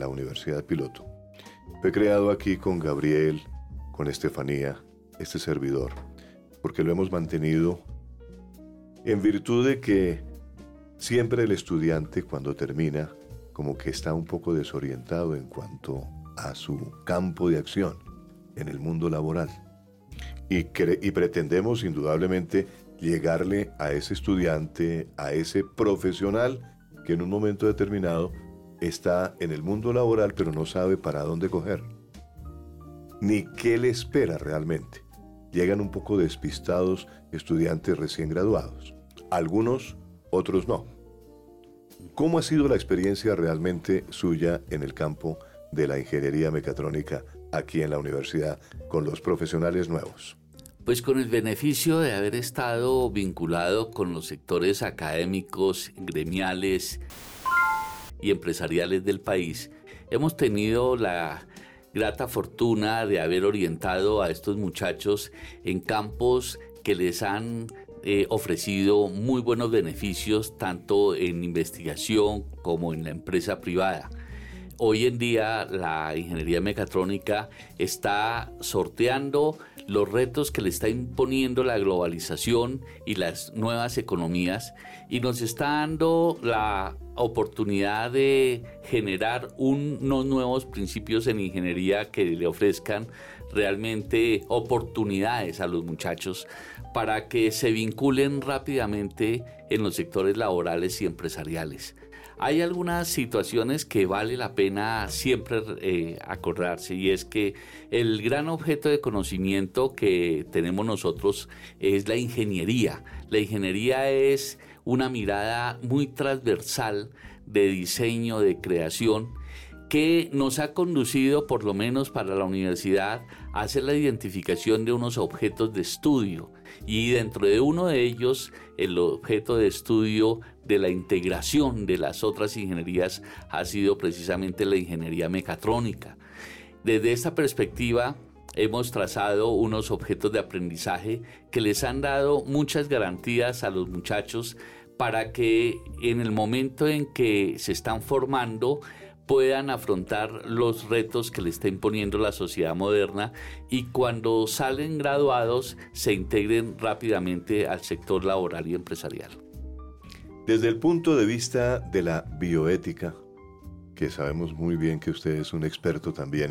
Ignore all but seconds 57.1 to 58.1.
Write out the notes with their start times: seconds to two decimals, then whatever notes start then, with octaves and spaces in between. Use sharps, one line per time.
57.46 C6
57.51 F6
57.57 C7
57.63 A5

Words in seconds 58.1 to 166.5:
y empresariales del país, hemos tenido la grata fortuna de haber orientado a estos muchachos en campos que les han eh, ofrecido muy buenos beneficios tanto en investigación como en la empresa privada. Hoy en día la ingeniería mecatrónica está sorteando los retos que le está imponiendo la globalización y las nuevas economías y nos está dando la oportunidad de generar unos nuevos principios en ingeniería que le ofrezcan realmente oportunidades a los muchachos para que se vinculen rápidamente en los sectores laborales y empresariales. Hay algunas situaciones que vale la pena siempre eh, acordarse y es que el gran objeto de conocimiento que tenemos nosotros es la ingeniería. La ingeniería es una mirada muy transversal de diseño, de creación que nos ha conducido, por lo menos para la universidad, a hacer la identificación de unos objetos de estudio y dentro de uno de ellos el objeto de estudio de la integración de las otras ingenierías ha sido precisamente la ingeniería mecatrónica. Desde esta perspectiva, hemos trazado unos objetos de aprendizaje que les han dado muchas garantías a los muchachos para que en el momento en que se están formando puedan afrontar los retos que le está imponiendo la sociedad moderna y cuando salen graduados se integren rápidamente al sector laboral y empresarial. Desde el punto de vista de la bioética, que sabemos muy bien que usted es un experto también